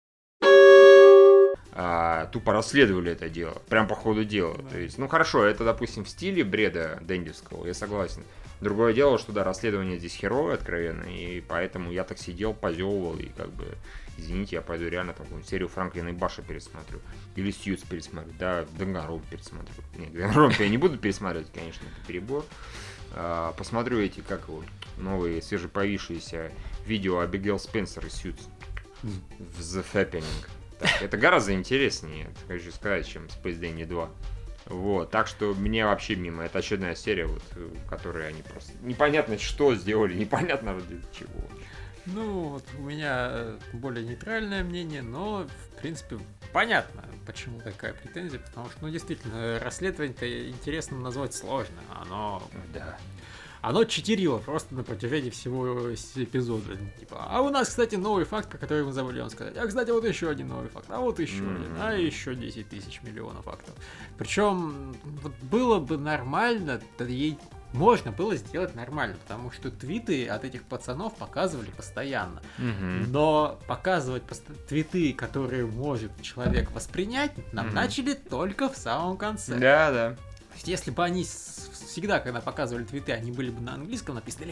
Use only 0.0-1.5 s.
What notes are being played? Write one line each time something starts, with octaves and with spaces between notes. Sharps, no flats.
G4 C#5